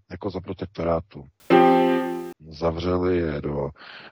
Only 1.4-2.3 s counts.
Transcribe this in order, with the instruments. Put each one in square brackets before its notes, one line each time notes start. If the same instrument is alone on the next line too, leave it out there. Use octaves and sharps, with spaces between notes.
[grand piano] F3 C4 G4